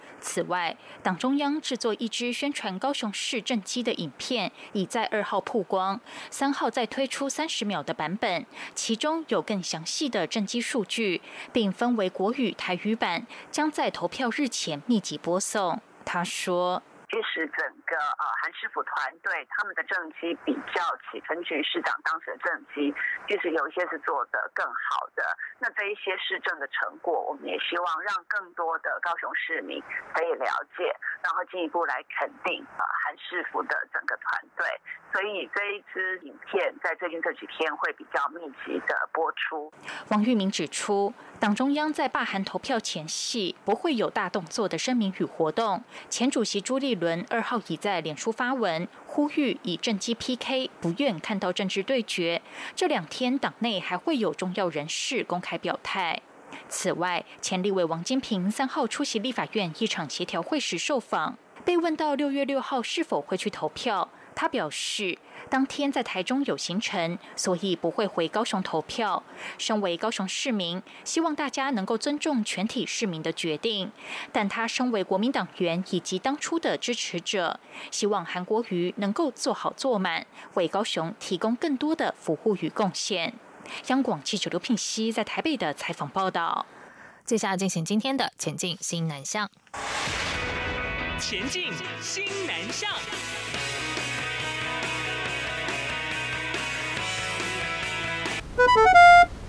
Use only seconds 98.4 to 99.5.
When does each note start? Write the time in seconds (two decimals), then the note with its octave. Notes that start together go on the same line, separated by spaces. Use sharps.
98.58 B4
98.67 B5
98.76 A4
98.85 F#5
98.94 F5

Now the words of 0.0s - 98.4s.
此外，党中央制作一支宣传高雄市政绩的影片，已在二号曝光，三号再推出三十秒的版本，其中有更详细的政绩数据，并分为国语、台语版，将在投票日前密集播送。他说。其实整个呃韩师傅团队他们的政绩比较起陈局市长当时的政绩，其实有一些是做得更好的。那这一些市政的成果，我们也希望让更多的高雄市民可以了解，然后进一步来肯定啊。韩师傅的整个团队。所以这一支影片在最近这几天会比较密集的播出。王玉明指出，党中央在罢韩投票前夕不会有大动作的声明与活动。前主席朱立。伦二号已在脸书发文呼吁以政绩 PK，不愿看到政治对决。这两天党内还会有重要人士公开表态。此外，前立委王金平三号出席立法院一场协调会时受访，被问到六月六号是否会去投票。他表示，当天在台中有行程，所以不会回高雄投票。身为高雄市民，希望大家能够尊重全体市民的决定。但他身为国民党员以及当初的支持者，希望韩国瑜能够做好做满，为高雄提供更多的服务与贡献。央广记者刘聘熙在台北的采访报道。接下来进行今天的前进新南向。前进新南向。